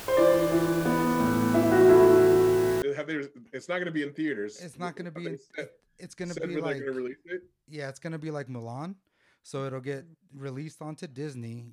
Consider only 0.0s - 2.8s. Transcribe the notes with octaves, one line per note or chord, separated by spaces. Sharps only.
C5
E3 D5
E3
B3
A2
E3 E5
E4
F#4
A3 E4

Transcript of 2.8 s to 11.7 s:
Have there, it's not going to be in theaters. It's not going to be. They In, said- it's going to be where like. going to release it. Yeah, it's gonna be like Mulan. So it'll get released onto Disney.